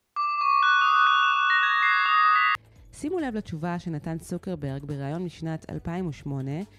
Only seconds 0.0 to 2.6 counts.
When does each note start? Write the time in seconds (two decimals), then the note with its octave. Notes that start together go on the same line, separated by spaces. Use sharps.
0.16 D6
0.41 C#6
0.63 F#6
0.81 D#6
1.07 F#6
1.23 E7
1.50 A#6
1.63 G#6
1.83 C7
2.06 D#6
2.36 B6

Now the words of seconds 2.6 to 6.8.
שימו לב לתשובה שנתן צוקרברג בריאיון משנת 2008